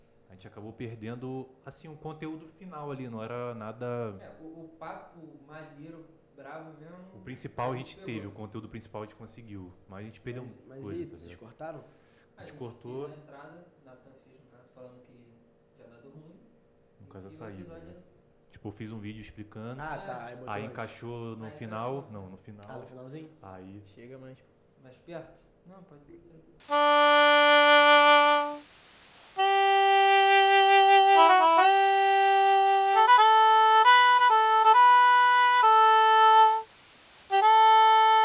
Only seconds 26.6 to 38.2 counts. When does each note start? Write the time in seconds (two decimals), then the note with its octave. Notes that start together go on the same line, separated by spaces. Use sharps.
26.71 D4
29.39 G4
31.17 E4
31.29 F#4
31.40 E4
31.58 F#4
31.61 G4
32.95 A4
33.07 B4
33.18 A4
33.85 B4
34.19 B4
34.30 A4
34.65 A4
34.74 B4
35.63 A4
37.32 G4
37.42 A4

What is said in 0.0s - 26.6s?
a gente acabou perdendo, assim, um conteúdo final ali, não era nada... É, o, o papo maneiro, brabo mesmo. O principal a gente pegou. teve, o conteúdo principal a gente conseguiu, mas a gente perdeu Mas, mas coisa, e aí, tá vocês cortaram? A gente cortou. Fez a entrada, Nathan fez no caso, falando que tinha dado ruim. No E caso, a saída, episódio né? Tipo, eu fiz um vídeo explicando, Ah, tá. Aí, aí encaixou no Aí final, encaixou. não, no final, Ah, no finalzinho? aí... Chega mais. Mais perto? Não, pode.